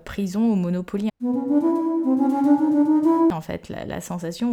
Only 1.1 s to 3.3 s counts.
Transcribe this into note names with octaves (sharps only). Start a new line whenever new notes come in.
B3
C#4
D4
E4
E4
C4
C#4
C#4
D4
D#4
D4
D#4
E4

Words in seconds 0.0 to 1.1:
prison au Monopoly